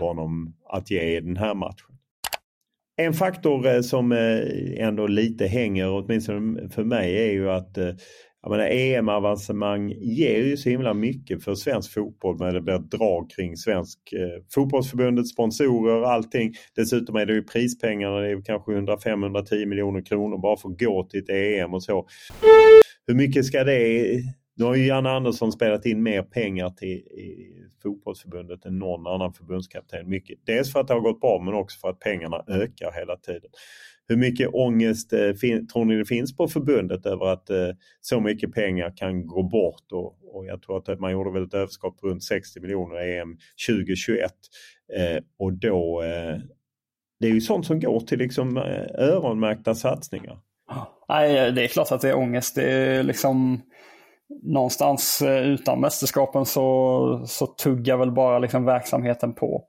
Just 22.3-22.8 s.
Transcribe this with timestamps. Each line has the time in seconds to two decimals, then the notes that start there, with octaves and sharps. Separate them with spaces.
22.46 A4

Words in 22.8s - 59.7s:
Hur mycket ska det... Nu har ju Janne Andersson spelat in mer pengar till i fotbollsförbundet än någon annan förbundskapten. Mycket. Dels för att det har gått bra men också för att pengarna ökar hela tiden. Hur mycket ångest eh, tror ni det finns på förbundet över att eh, så mycket pengar kan gå bort? Och, och jag tror att man gjorde väl ett överskott på runt 60 miljoner i EM 2021. Eh, och då eh, det är ju sånt som går till liksom eh, öronmärkta satsningar. Nej, det är klart att det är ångest. Det är liksom någonstans eh, utan mästerskapen så, så tuggar väl bara liksom verksamheten på